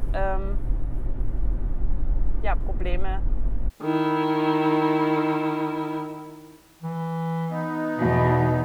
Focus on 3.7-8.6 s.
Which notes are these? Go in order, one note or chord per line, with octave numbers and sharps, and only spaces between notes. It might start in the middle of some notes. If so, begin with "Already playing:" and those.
D#3 E4
E3
B3 D#4
E2 B2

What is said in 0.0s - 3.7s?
ähm, ja, Probleme